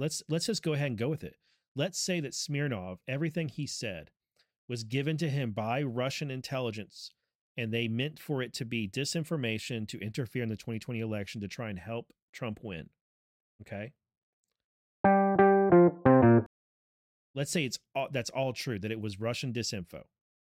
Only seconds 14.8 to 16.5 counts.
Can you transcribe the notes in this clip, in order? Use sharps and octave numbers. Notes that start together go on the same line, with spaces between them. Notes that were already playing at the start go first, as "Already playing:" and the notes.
G3 G4
G3 G4
F3 F4
C3 C4
A#2 A#3